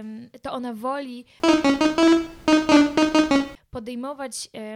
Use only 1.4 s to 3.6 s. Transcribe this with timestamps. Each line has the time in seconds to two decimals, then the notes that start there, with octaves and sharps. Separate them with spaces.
1.43 E4
1.48 D#4
1.64 C#4
1.80 D#4
1.98 E4
2.48 D#4
2.68 D#4
2.72 D4
2.98 D#4
3.14 D#4
3.31 C#4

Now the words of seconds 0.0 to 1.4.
to ona woli